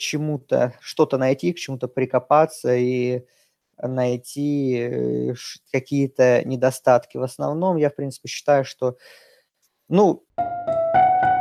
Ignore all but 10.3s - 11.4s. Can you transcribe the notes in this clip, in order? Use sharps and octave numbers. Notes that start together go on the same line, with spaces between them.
F5
E5
F#5
F#5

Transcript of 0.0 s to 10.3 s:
чему-то, что-то найти, к чему-то прикопаться и найти э, какие-то недостатки. В основном я, в принципе, считаю, что, ну,